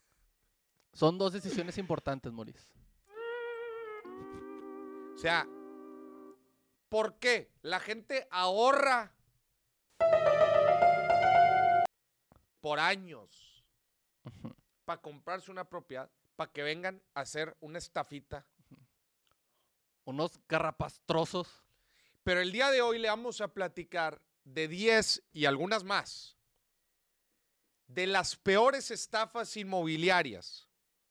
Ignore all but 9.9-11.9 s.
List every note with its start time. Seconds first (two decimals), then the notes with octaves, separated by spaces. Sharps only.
10.01 E5
10.13 D#5
10.26 D5
10.41 D#5
10.54 E5
10.68 F5
10.82 F5
11.10 F5
11.22 F#5
11.35 F5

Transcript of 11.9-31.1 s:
por años para comprarse una propiedad, para que vengan a hacer una estafita. Unos garrapastrosos. Pero el día de hoy le vamos a platicar de 10 y algunas más de las peores estafas inmobiliarias.